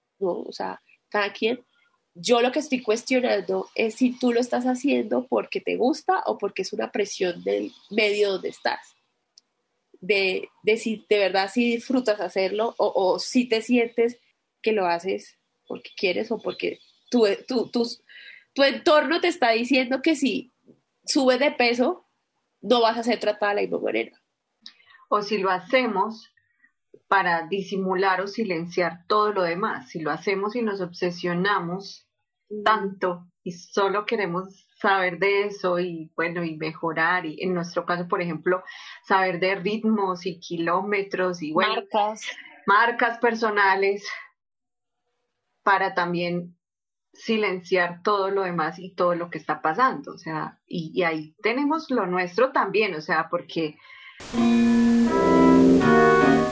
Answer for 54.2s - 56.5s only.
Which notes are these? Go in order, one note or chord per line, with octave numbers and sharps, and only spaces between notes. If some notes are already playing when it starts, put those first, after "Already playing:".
A#3 B3 F4
C2 F2 E4
D#2 D#3 A#3 B3 F#4
B3 C#4 D#5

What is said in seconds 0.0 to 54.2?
no, o sea, cada quien. Yo lo que estoy cuestionando es si tú lo estás haciendo porque te gusta o porque es una presión del medio donde estás. De, de si de verdad si disfrutas hacerlo o, o si te sientes que lo haces porque quieres o porque tu, tu, tu entorno te está diciendo que si subes de peso, no vas a ser tratada de la misma manera. O si lo hacemos para disimular o silenciar todo lo demás, si lo hacemos y nos obsesionamos tanto y solo queremos saber de eso y bueno, y mejorar, y en nuestro caso, por ejemplo, saber de ritmos y kilómetros y bueno, Marcas. marcas personales para también silenciar todo lo demás y todo lo que está pasando, o sea, y, y, ahí tenemos lo nuestro también, o sea, porque